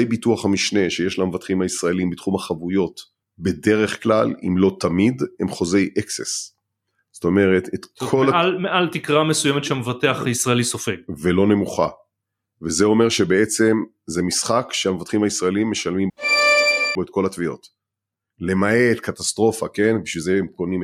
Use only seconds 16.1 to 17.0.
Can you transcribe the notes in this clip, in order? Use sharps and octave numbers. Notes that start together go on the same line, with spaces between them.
D5 D7